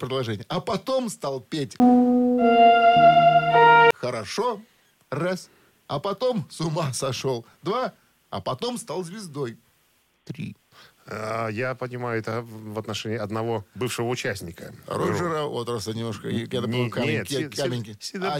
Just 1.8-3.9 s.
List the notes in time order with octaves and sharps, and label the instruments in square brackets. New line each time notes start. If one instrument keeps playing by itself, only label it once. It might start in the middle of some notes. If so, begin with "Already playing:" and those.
Already playing: [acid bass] B3
[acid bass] A#3 [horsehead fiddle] F5
[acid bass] D#3
[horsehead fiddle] A#4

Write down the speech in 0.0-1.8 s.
продолжение. А потом стал петь